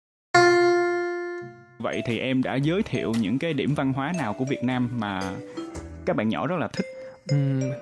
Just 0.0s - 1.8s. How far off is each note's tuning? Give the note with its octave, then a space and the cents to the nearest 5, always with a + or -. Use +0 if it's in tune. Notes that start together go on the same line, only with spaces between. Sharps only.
F4 +5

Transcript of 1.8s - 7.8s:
vậy thì em đã giới thiệu những cái điểm văn hóa nào của Việt Nam mà các bạn nhỏ rất là thích. Ừ,